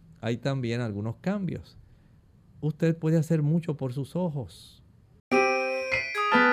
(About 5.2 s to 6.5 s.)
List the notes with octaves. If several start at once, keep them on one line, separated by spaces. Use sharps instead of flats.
C4 G4 C5 D7 D#7
B6 C7 D#7
G#4 D#6 G#6
B3 B4 A5 F6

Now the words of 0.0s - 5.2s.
hay también algunos cambios. Usted puede hacer mucho por sus ojos.